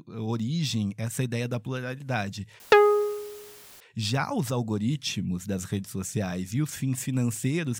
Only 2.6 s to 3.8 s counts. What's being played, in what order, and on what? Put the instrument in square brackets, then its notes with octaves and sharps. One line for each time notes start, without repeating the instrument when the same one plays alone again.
[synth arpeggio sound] G#4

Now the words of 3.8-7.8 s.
Já os algoritmos das redes sociais e os fins financeiros